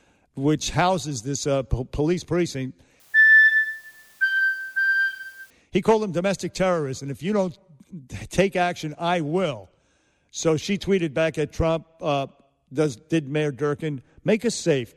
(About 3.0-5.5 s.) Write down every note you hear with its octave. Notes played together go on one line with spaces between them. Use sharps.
A6
G6
G6